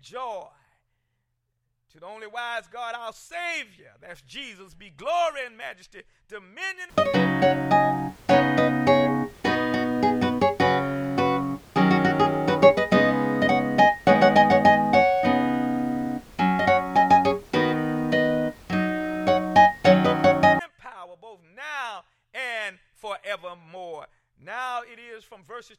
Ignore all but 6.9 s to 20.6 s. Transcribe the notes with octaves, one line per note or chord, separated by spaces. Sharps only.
D#5
C#5
C#3 F#3 D#4 F#4 B4
C#5 F#5
D#5 G#5
C#3 B3 D#4 C#5 F#5
B4 D#5
G#4 C#5
B2 B3 D#4 F#4 B4
F#4
G#4
F#4 B4
G#4 C#5
C#3 F#3 C#4 F#4 B4
F#4 B4
D#3 F#3 C#4 G#4
F#4
F#4
G#4
F#4 B4
G#4 C#5
B4 D#5
C#3 G#3 B3 D#4 B4 D#5
D#5
C#5 F#5
D#5 G#5
D#3 G#3 B3 C#5 F#5
C#5 F#5
D#5 G#5
C#5 F#5
D#5 G#5
C#5 F#5
C#3 B3 D#4
F#3 C#4
D#5
C#5 F#5
D#5 G#5
D#5 G#5
G#4 C#5
D#3 B3 D#4 F#4 B4
B4 D#5
F#3 D#4
C#5 F#5
D#5 G#5
D#3 F#3 C#4 C#5 F#5
B4 D#5
C#5 F#5
D#5 G#5